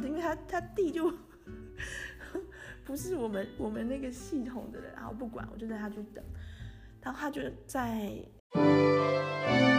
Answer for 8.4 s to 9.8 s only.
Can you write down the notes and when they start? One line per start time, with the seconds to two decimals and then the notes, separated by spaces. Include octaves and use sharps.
8.55 G2 D3 G3 D4 A4 B4 D5
9.00 C5 E5
9.46 B2 A3 C4 D5 F#5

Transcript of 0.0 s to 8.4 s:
因为他他弟就不是我们我们那个系统的人，然后不管，我就带他去等。然后他就在